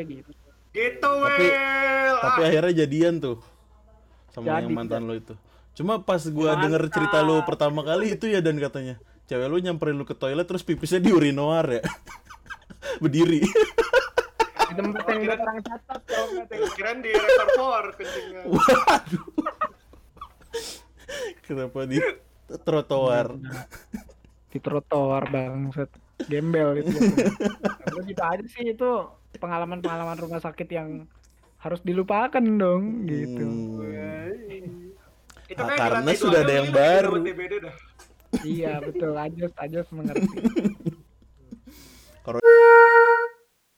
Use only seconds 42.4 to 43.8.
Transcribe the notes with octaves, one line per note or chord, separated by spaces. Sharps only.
A#4 F#6